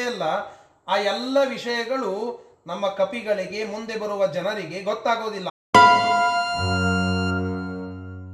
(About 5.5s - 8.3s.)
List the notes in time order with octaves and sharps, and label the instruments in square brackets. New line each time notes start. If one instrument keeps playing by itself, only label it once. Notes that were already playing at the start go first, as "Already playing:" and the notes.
[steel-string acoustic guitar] F5 [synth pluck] B5 [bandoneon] F6
[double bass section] F#2